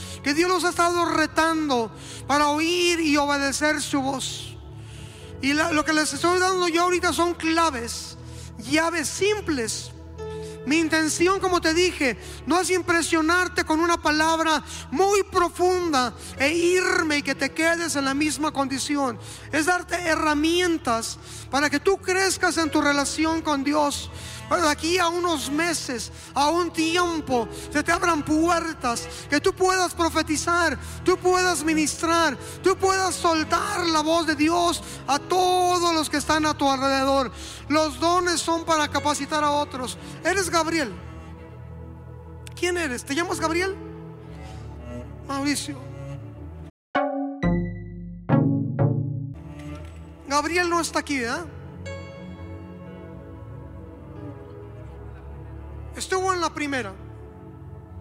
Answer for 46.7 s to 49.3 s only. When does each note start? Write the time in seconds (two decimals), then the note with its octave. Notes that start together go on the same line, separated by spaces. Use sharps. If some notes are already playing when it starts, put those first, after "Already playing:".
46.95 C#4 C#5 D5 F#5 G5
47.43 G#1 F3 B6
48.29 A2 C3 D#3 A#3 C#4
48.79 G#1 A#2 D3 C#4